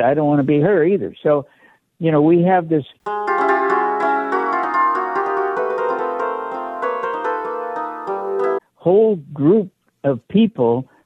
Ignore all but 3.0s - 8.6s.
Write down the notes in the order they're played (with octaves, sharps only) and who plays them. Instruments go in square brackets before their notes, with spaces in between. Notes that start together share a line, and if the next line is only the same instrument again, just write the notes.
[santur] G#3
F4 G4
C#4 E4
F4 G4
G#3 F#4
C#4 E4
A#3 F#4
F4
D#4
F4
A#3 F#4
F4 G4
D#4
F#4
A3 A4 B4
B4
A#4 C5
C4 F4
A4 B4
A3 A#4 C5
C4 F4
A#3 B4 C#5
A#4 C5
D#4
A4 B4
A#3
D#4
G3
B3 E4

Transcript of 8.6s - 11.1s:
whole group of people